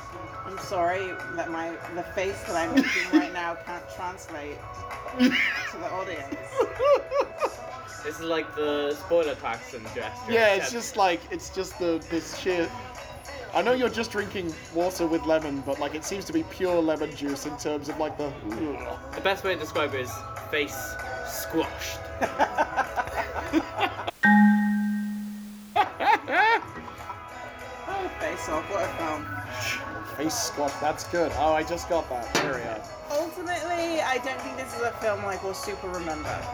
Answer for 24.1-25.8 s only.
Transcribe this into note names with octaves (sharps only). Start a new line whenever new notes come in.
G#3 G6 A#6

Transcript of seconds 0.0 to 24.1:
I'm sorry that my the face that I'm making right now can't translate to the audience. This is like the spoiler klaxon gesture. Yeah, it's just like it's just the this sheer. I know you're just drinking water with lemon, but like it seems to be pure lemon juice in terms of like the. the best way to describe it is face squashed.